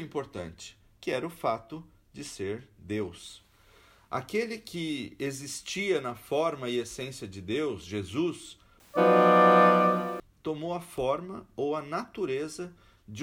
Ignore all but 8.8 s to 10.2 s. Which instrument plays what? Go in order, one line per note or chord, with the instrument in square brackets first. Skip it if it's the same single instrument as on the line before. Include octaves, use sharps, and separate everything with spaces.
[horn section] F3 F#3 B3 D#4 D5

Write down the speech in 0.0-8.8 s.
importante, que era o fato de ser Deus. Aquele que existia na forma e essência de Deus, Jesus,